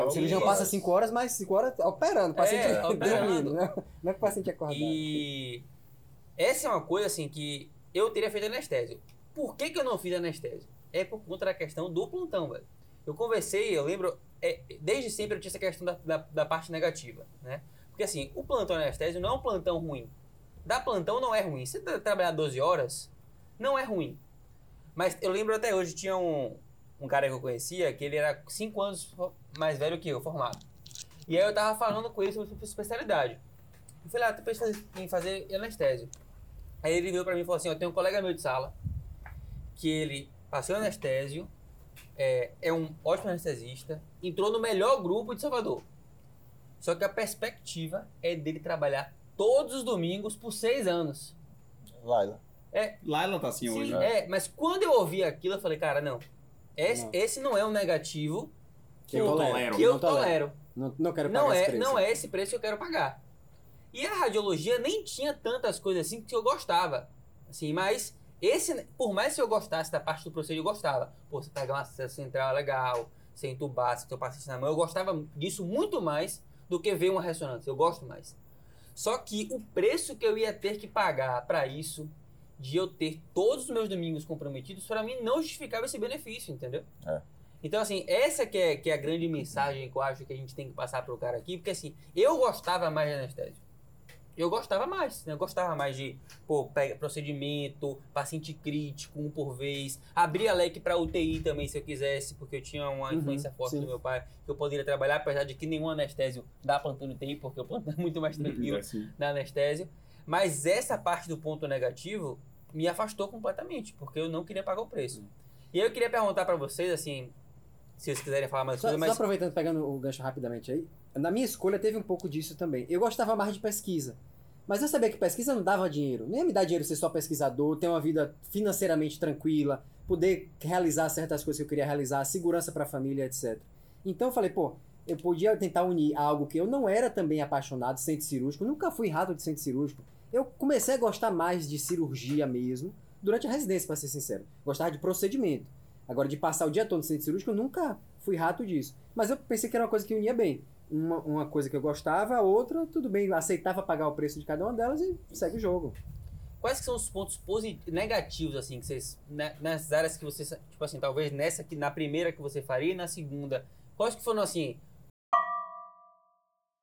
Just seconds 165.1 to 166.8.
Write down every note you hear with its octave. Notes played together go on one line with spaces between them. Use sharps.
E5 F5 B5 C#6 D6